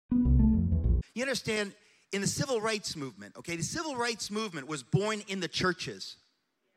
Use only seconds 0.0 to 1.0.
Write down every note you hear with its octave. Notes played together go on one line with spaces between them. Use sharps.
B3
C2
A3
F2
E2
A#1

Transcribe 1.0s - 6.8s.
You understand in the civil rights movement, okay? The civil rights movement was born in the churches.